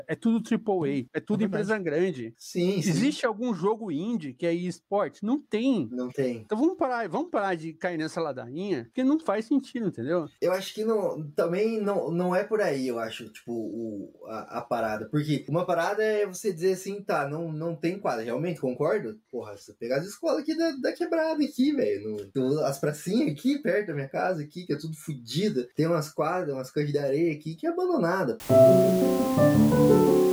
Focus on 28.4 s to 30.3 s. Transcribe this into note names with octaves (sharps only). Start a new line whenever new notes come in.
C3 E5
F#3
F#3
C4
C4
D3 D5
D2
D3 B4
F#3 A4
C4 F#4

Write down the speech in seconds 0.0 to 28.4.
É tudo AAA. É tudo É empresa grande. Sim, sim. Existe algum jogo indie que é esporte? Não tem. Não tem. Então vamos parar, vamos parar de cair nessa ladainha, porque não faz sentido, entendeu? Eu acho que não, também não, não é por aí, eu acho, tipo, o, a, a parada. Porque uma parada é você dizer assim, tá, não, não tem quadra. Realmente, concordo? Porra, você pegar as escolas aqui da, da quebrada aqui, velho. do- As pracinhas aqui, perto da minha casa aqui, que é tudo fodida. Tem umas quadras, umas canjas de areia aqui que é abandonada.